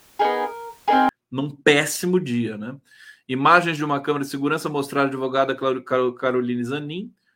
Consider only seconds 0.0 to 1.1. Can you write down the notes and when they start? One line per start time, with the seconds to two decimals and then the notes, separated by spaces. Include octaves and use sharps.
0.19 B3 D#4 G#4 A#4
0.88 C4 D#4 G#4 A#4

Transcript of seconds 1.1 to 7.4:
num péssimo dia, né? Imagens de uma câmera de segurança mostraram a advogada Caroline Zanin